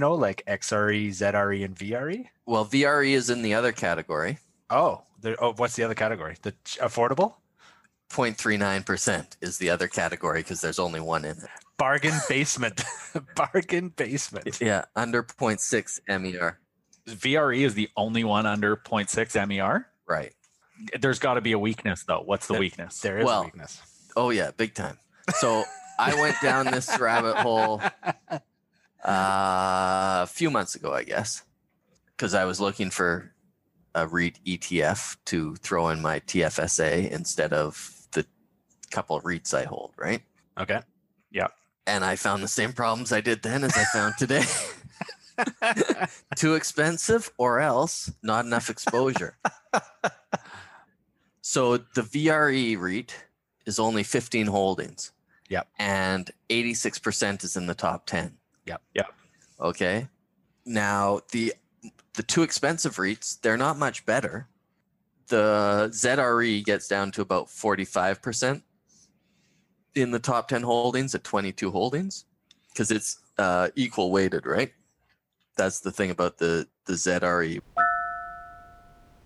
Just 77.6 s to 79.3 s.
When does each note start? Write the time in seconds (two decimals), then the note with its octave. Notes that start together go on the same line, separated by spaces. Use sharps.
77.77 F5 E6 F#6 A6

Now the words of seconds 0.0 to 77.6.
know, like XRE, ZRE, and VRE? Well, VRE is in the other category. Oh, there, oh, what's the other category? The ch- affordable 0.39% is the other category because there's only one in it. bargain basement, bargain basement. Yeah, under 0.6 MER. VRE is the only one under 0.6 MER. Right. There's got to be a weakness, though. What's the There- weakness? There is Well, a weakness. Oh, yeah, big time. So I went down this rabbit hole uh, a few months ago, I guess, because I was looking for Uh, a REIT ETF to throw in my TFSA instead of the couple of REITs I hold, right? Okay. Yeah. And I found the same problems I did then as I found today. Too expensive or else not enough exposure. so the VRE REIT is only 15 holdings. Yep. And 86% is in the top 10. Yep. Yep. Okay. Now the the two expensive REITs, they're not much better. The ZRE gets down to about 45% in the top 10 holdings at 22 holdings because it's uh, equal weighted, right? That's the thing about the, the ZRE